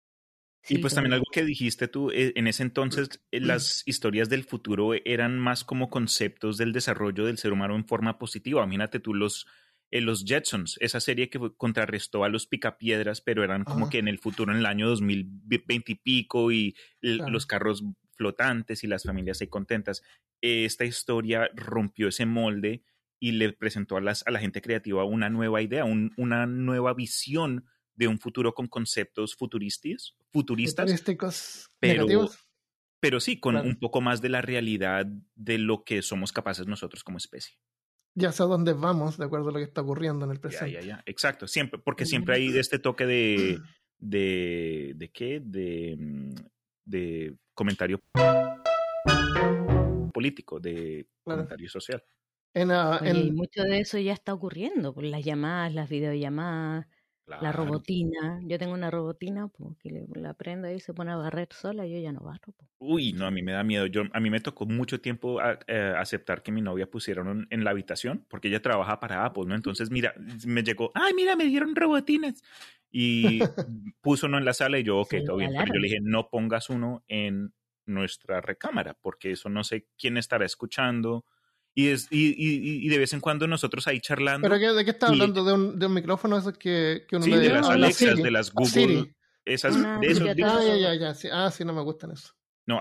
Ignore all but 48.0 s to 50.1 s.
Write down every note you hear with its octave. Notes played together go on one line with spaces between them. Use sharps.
C3 B4 E5
E5
G#1 D#2 D3 D#6 F#6 G#6
F3 F#3 A#4
D2 B2 E3 F#3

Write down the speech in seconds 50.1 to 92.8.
político, de claro. comentario social. En, uh, y mucho de eso ya está ocurriendo, por las llamadas, las videollamadas, claro. la robotina. Yo tengo una robotina pues, que la prendo y se pone a barrer sola, yo ya no barro. Pues. Uy, no, a mí me da miedo. Yo, a mí me tocó mucho tiempo a, eh, aceptar que mi novia pusieron en la habitación, porque ella trabaja para Apple, ¿no? Entonces, mira, me llegó, ay, mira, me dieron robotinas. Y puso uno en la sala y yo, ok, sí, todo bien. Pero yo le dije, no pongas uno en nuestra recámara, porque eso no sé quién estará escuchando. Y, es, y, y, y, de vez en cuando nosotros ahí charlando. ¿Pero qué, de qué está hablando? ¿De un, ¿De un, micrófono eso que, que uno Sí, le de las Alexas, de las Google. Siri. Esas, de esos, ya Ah, ya, ya, ya. Sí. Ah, sí, no me gustan eso. No,